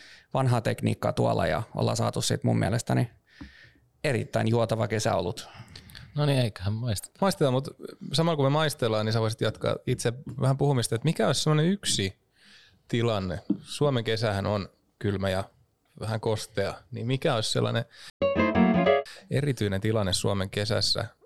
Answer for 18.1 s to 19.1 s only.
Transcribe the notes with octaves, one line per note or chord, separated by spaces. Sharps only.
C#5
A3 D#4 E4 C5
F#3 A3 A#3 E4
F3 B3 C#4 F4
G#4 C#5 D5 E5 F5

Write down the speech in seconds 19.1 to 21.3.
erityinen tilanne Suomen kesässä,